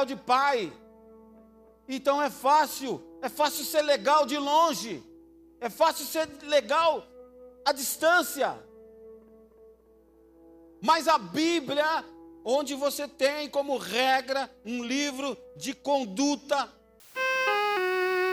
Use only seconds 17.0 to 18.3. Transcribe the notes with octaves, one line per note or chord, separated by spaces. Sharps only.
C5
G#4
F#4